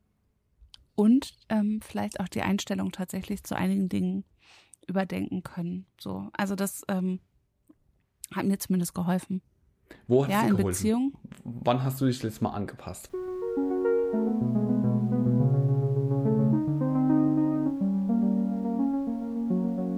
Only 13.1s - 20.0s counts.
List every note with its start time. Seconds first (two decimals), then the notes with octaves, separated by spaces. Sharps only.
13.13 F#4
13.28 F#4
13.42 A#4
13.57 C#4
13.70 F#4
13.85 A#4
13.99 A#4
14.13 A3
14.27 B3
14.41 B2
14.55 G#3
14.69 B3
14.84 B2
14.98 B2
15.12 B3
15.26 B2
15.40 C#3
15.54 C#3
15.69 C#3
15.82 C#3
15.96 C#3
16.11 C#3
16.25 A3
16.39 C#3
16.53 D#4
16.67 D3
16.81 C4
16.95 C4
17.09 D#4
17.24 D3
17.37 D#4
17.52 D#4
17.65 C#4
17.81 G3
17.94 G3
18.09 A#3
18.22 G3
18.37 A#3
18.51 A#3
18.65 A#3
18.79 C#4
18.93 C#4
19.07 A#3
19.21 A#3
19.36 A#3
19.50 F#3
19.64 A#3
19.78 F#3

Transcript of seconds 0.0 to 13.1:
Und ähm, vielleicht auch die Einstellung tatsächlich zu einigen Dingen überdenken können. So, also das ähm, hat mir zumindest geholfen. Wo hat ja, in geholfen? Beziehung. Wann hast du dich letztes Mal angepasst?